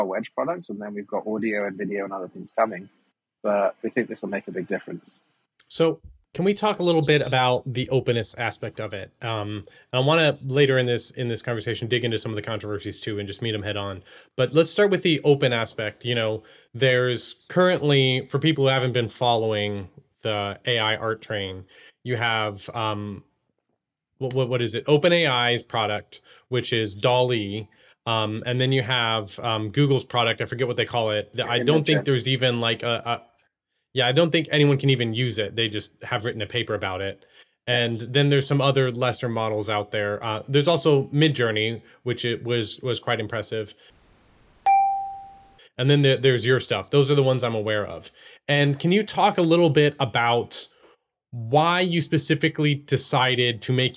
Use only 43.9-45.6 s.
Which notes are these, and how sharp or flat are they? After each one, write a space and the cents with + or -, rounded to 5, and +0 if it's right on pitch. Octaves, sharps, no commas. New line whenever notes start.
G5 +5